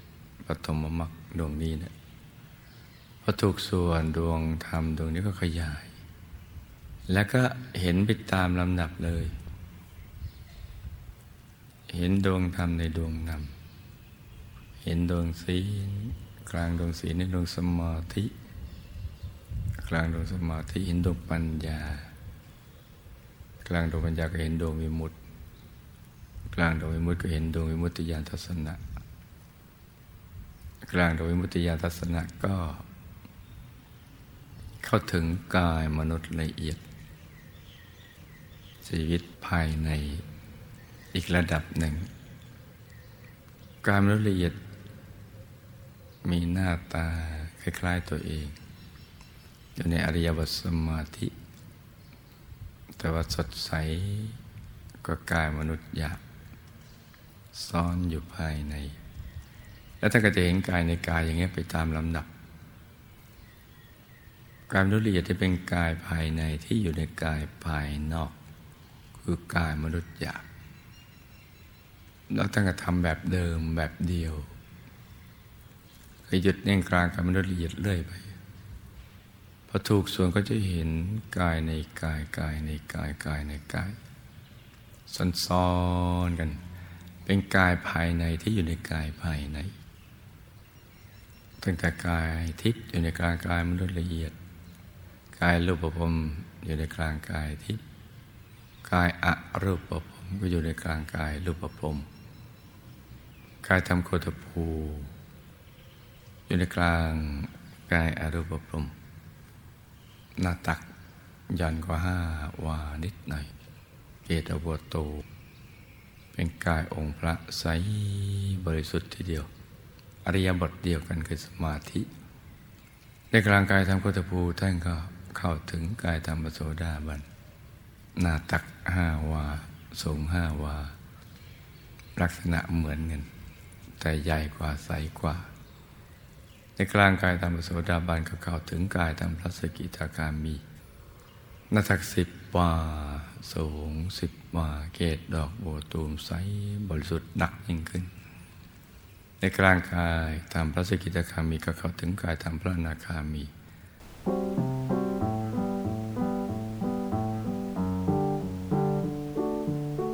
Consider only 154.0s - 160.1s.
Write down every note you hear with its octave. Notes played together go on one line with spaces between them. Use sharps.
G3 C4 F#4 C5
C3
G3 C4 F#4 C5
A2
G3 B3
A2
G3 B3
A2
G3 B3
A2
G3 B3
F#2
D3 G3 D4 G4
F#2
D3 G3 D4 G4
D3
A3 D4 F#4
D3
A3 F#4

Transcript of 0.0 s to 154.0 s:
ปฐมมรรคดวงนี้เนะี่ยพอถูกส่วนดวงธรรมดวงนี้ก็ขยายแล้วก็เห็นไปตามลำดับเลยเห็นดวงธรรมในดวงนำเห็นดวงศีลกลางดวงศีลในดวงสมาธิกลางดวงสมาธิเห็นดวงปัญญากลางดวงปัญญาก็เห็นดวงวิมุตติกลางดวงวิมุตติก็เห็นดวงวิมุตติญาณทัศนะกลางโดวงวิมุติญาทัศนะก็เข้าถึงกายมนุษย์ละเอียดชีวิตภายในอีกระดับหนึ่งกายมนุษย์ละเอียดมีหน้าตาคล้ายๆตัวเองอยู่ในอริยบทสมาธิแต่ว่าสดใสก็กายมนุษย์หยาบซ่อนอยู่ภายในแล้วท่านก็จะเห็นกายในกายอย่างเงี้ยไปตามลำดับกายมนุษย์ละเอียดจะเป็นกายภายในที่อยู่ในกายภายนอกคือกายมนุษย์หยาบแล้วตั้งแต่ทำแบบเดิมแบบเดียวหยุดเน่งกลางกายมนุษย์ละเอียดเรื่อยไปพอถูกส่วนก็จะเห็นกายในกายกายในกายกายในกายซ้อนๆกันเป็นกายภายในที่อยู่ในกายภายในตั้งแต่กายทิพย์อยู่ในกลางกายมนุษย์ละเอียดกายรูปภพอยู่ในกลางกายทิพย์กายอรูปภพก็อยู่ในกลางกายรูปภพกายทำโคตภูอยู่ในกลางกายอรูปภพหน้าตักยันกว่าห้าวานิดหน่อยเกตอวโตเป็นกายองค์พระใสบริสุทธิ์ทีเดียวอริยบทเดียวกันคือสมาธิในกลางกายทำโคตภูท่านก็เข้าถึงกายธรรมโสดาบันหน้าตักห้าวาสูงห้าวาลักษณะเหมือนกันแต่ใหญ่กว่าใสกว่าในกลางกายธรรมโสดาบันก็เข้าถึงกายธรรมพระสกิทาการมีหน้าตักสิบวาสูงสิบวาเกตดอกโบตูมใสบริสุทธิ์หนักยิ่งขึ้นในกลางกายธรรมพระสกิทาคามีก็เข้าถึงกายธรรมพระนาคามี